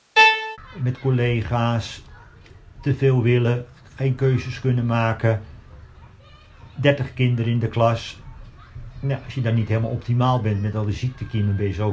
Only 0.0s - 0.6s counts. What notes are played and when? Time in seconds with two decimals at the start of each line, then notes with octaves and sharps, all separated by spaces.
0.16 A4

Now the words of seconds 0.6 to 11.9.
met collega's. Te veel willen, geen keuzes kunnen maken. 30 kinderen in de klas. Nou, als je dan niet helemaal optimaal bent met al die ziektekiemen, ben je zo